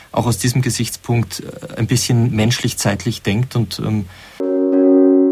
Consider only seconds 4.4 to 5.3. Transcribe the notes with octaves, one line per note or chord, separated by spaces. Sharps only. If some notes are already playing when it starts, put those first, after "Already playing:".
Already playing: C#4 F#4 A#4 C#5
C#4 F#4 A#4 C#5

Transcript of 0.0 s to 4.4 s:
auch aus diesem Gesichtspunkt äh, ein bisschen menschlich, zeitlich denkt und ähm,